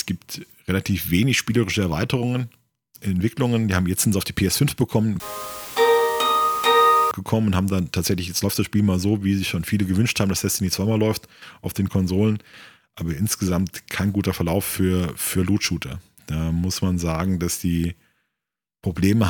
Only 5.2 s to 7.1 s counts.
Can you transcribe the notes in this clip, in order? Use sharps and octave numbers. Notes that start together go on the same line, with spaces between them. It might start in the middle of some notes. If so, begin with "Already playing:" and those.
Already playing: G#4 C5 D#5
G4 A#4 D#5 D6
D#6
G4 A#4 D#5 D#6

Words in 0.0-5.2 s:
gibt relativ wenig spielerische Erweiterungen. Entwicklungen. Die haben jetzt sind sie auf die PS5 bekommen,